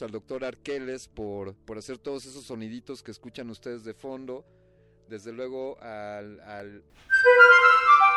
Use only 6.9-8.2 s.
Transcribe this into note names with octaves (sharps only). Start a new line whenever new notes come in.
G6
B4
F6
C6
E6
D6
G5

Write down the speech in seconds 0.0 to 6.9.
al doctor Arqueles por, por hacer todos esos soniditos que escuchan ustedes de fondo. Desde luego al,